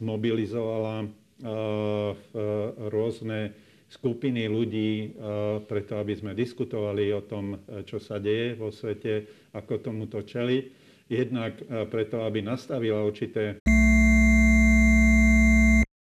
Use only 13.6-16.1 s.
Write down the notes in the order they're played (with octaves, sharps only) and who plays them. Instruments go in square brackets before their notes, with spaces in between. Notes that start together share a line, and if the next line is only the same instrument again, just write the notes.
[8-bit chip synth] B1 A3 C7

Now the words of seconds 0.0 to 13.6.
zmobilizovala rôzne skupiny ľudí preto, aby sme diskutovali o tom, čo sa deje vo svete, ako tomuto čeliť jednak e, preto, aby nastavila určité